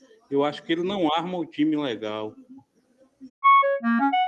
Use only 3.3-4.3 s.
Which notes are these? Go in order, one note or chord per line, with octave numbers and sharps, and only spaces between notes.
C#6
C#5
A#3
C#4
F#5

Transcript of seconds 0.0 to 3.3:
Eu acho que ele não arma o time legal.